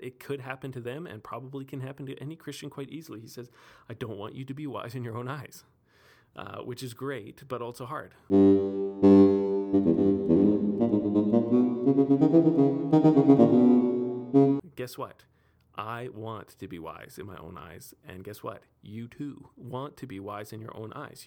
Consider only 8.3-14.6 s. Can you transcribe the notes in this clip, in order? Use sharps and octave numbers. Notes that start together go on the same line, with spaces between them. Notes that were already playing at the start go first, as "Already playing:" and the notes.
G2
G2
G2
E2
G2
E2
G2
G#2
A#2
G#2
G#2
G#2
A#2
B2
C#3
C#3
C#3
D#3
E3
D#3
C#3
D#3
D#3
C#3
C#3
A#2
B2
C#3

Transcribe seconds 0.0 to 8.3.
it could happen to them and probably can happen to any Christian quite easily. He says, I don't want you to be wise in your own eyes, uh, which is great, but also hard.